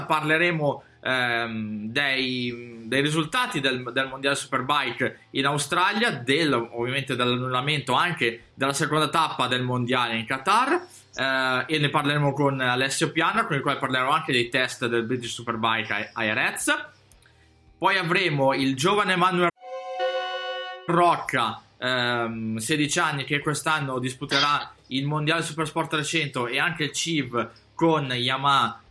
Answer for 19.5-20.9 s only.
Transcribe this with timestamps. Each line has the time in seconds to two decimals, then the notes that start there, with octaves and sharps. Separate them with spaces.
19.61 C5 F#5
20.00 F#4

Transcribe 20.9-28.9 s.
Rocca, ehm, 16 anni, che quest'anno disputerà il Mondiale Supersport 300 e anche il CIV con Yamaha